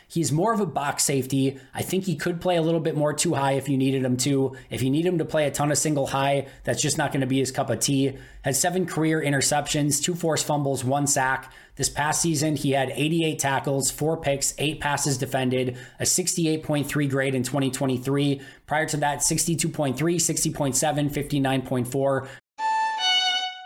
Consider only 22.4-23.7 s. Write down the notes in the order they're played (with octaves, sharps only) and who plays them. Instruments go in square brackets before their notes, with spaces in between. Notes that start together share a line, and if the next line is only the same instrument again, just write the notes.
[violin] A5
F#5